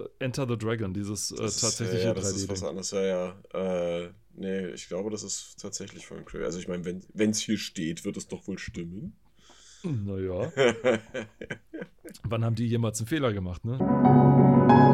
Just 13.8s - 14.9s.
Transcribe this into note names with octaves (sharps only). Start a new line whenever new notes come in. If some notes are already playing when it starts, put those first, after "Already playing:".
Already playing: C#2 C#3 F#3
B3
C#3 F#5
C#2
F#3
B3
C#3 G#5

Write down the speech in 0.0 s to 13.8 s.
Enter the Dragon, dieses äh, tatsächliche ja, ja, das 3D? ist was anderes, ja, ja. Äh, nee, ich glaube, das ist tatsächlich von Crave. Also ich meine, wenn es hier steht, wird es doch wohl stimmen. Naja. Wann haben die jemals einen Fehler gemacht, ne?